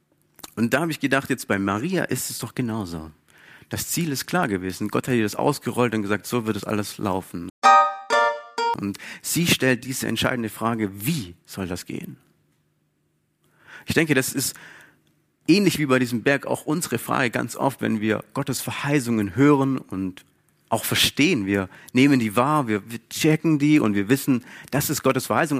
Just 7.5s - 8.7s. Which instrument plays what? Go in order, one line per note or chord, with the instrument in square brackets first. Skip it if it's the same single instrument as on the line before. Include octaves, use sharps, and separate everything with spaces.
[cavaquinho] D5 G5 A#5 D#6
A#4 D5 F5
A#4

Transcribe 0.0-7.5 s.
Und da habe ich gedacht, jetzt bei Maria ist es doch genauso. Das Ziel ist klar gewesen. Gott hat ihr das ausgerollt und gesagt, so wird es alles laufen.